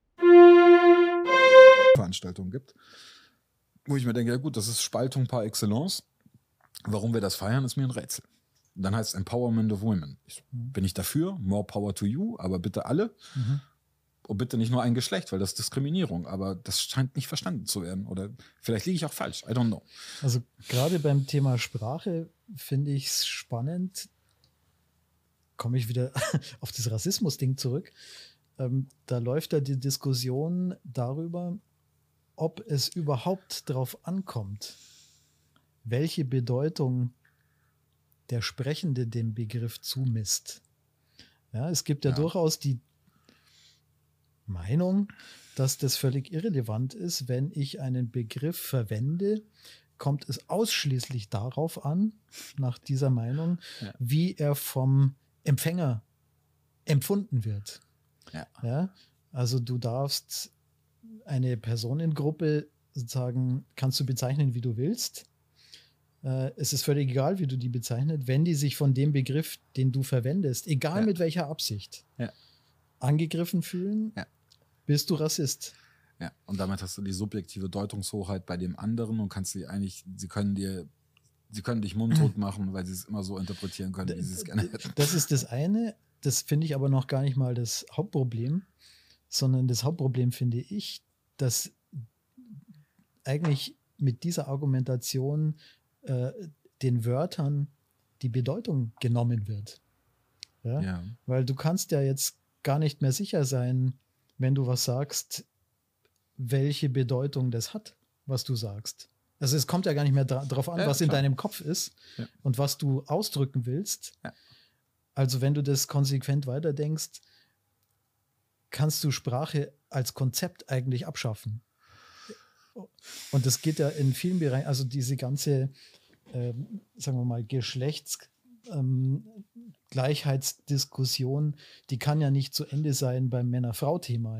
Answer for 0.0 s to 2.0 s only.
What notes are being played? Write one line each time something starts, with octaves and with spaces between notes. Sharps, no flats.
F4
C5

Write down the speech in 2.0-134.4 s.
Veranstaltungen gibt. Wo ich mir denke, ja gut, das ist Spaltung par excellence. Warum wir das feiern, ist mir ein Rätsel. Dann heißt es Empowerment of Women. Ich, mhm. Bin ich dafür? More power to you, aber bitte alle. Mhm. Und bitte nicht nur ein Geschlecht, weil das ist Diskriminierung. Aber das scheint nicht verstanden zu werden. Oder vielleicht liege ich auch falsch. I don't know. Also gerade beim Thema Sprache finde ich es spannend, komme ich wieder auf das Rassismus-Ding zurück. ähm, da läuft da die Diskussion darüber, ob es überhaupt darauf ankommt, welche Bedeutung der Sprechende dem Begriff zumisst. Ja, es gibt ja, ja, durchaus die Meinung, dass das völlig irrelevant ist, wenn ich einen Begriff verwende, kommt es ausschließlich darauf an, nach dieser Meinung, ja. wie er vom Empfänger empfunden wird. Ja. ja. Also du darfst eine Personengruppe sozusagen, kannst du bezeichnen, wie du willst. Äh, es ist völlig egal, wie du die bezeichnet, wenn die sich von dem Begriff, den du verwendest, egal ja. mit welcher Absicht, ja. angegriffen fühlen, ja. bist du Rassist. Ja, und damit hast du die subjektive Deutungshoheit bei dem anderen und kannst sie eigentlich, sie können dir, sie können dich mundtot machen, weil sie es immer so interpretieren können, wie sie es gerne hätten. Das ist das eine. Das finde ich aber noch gar nicht mal das Hauptproblem, sondern das Hauptproblem finde ich, dass eigentlich mit dieser Argumentation äh, den Wörtern die Bedeutung genommen wird. Ja? ja? Weil du kannst ja jetzt gar nicht mehr sicher sein, wenn du was sagst, welche Bedeutung das hat, was du sagst. Also es kommt ja gar nicht mehr dra drauf an, ja, was klar. in deinem Kopf ist ja. und was du ausdrücken willst. Also wenn du das konsequent weiterdenkst, kannst du Sprache als Konzept eigentlich abschaffen. Und das geht ja in vielen Bereichen, also diese ganze, äh, sagen wir mal, Geschlechts, ähm, Gleichheitsdiskussion, die kann ja nicht zu Ende sein beim Männer-Frau-Thema.